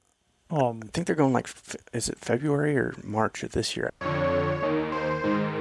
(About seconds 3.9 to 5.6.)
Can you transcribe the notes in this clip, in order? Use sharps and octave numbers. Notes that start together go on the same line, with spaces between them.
F2 D3 C#5
D#2 D#3
C5
G#2 D#3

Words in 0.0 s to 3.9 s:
um, I think they're going like. Is it February or March of this year?